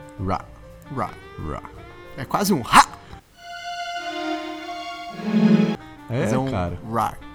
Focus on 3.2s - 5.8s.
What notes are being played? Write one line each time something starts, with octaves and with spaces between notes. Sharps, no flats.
F5 F#6
D#4 F4 F5 F#5
F5 C#6
E3 F#3 G#3 A3 G#5